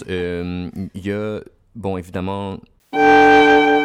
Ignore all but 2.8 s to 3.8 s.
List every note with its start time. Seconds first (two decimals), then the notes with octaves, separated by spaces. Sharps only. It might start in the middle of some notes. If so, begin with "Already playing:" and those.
2.96 D3 G5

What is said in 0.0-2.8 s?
Euh, il y a, bon, évidemment,